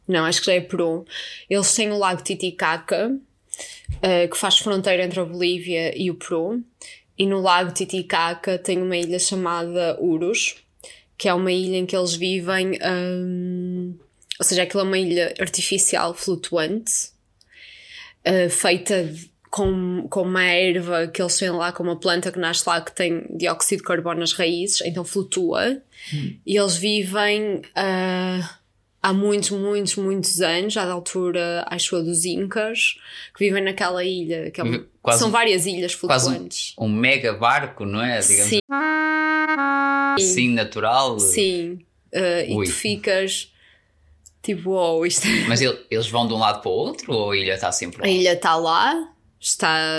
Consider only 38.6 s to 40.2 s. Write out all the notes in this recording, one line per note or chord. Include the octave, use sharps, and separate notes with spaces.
C#4
D#4
D#4
C#4